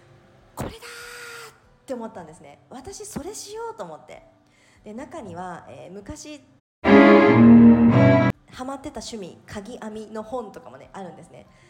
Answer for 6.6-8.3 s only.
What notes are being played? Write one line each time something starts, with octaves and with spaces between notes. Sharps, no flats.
G#3 C#4 D4 E4 F4 G#4
D#2 A#2
G2 B2 C#4 E4